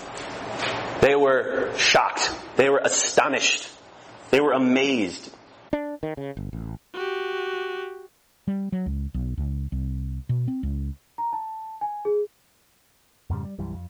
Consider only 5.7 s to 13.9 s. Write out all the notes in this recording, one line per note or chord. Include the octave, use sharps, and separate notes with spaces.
D4
D#3
C#3
G1
A1
F#4 G4
G3
F#3
C#2
B1
C#2
C2
B2
C4
C#2
A#5
A5
G#5
G#4
F2 G#2 C#3 G3
G3
B1 F#2 E3 G3
F2